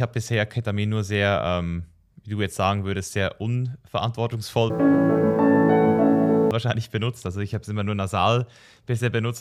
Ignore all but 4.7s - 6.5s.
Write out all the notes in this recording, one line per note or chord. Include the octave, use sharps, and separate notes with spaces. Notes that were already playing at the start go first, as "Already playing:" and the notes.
Already playing: A2 E3 A3
C#4
E3
A3
A2
C#4 A5
E3
A3 F#5
A2
C#4 E5
E3
A3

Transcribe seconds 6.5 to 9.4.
wahrscheinlich benutzt. Also ich habe es immer nur nasal bisher benutzt